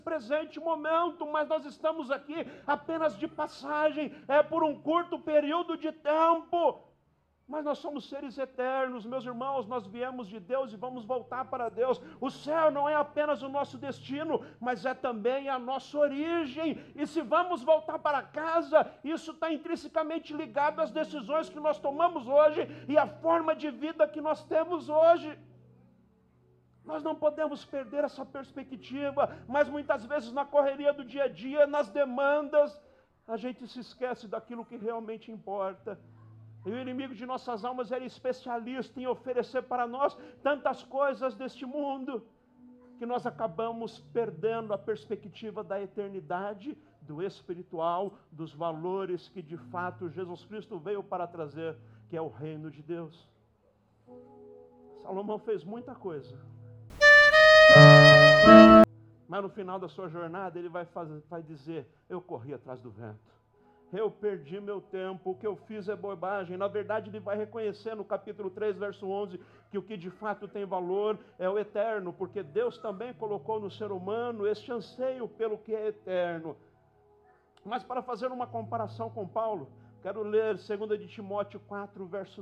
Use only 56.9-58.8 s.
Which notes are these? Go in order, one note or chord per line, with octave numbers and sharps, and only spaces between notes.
D5
D#5
D3
A3 E4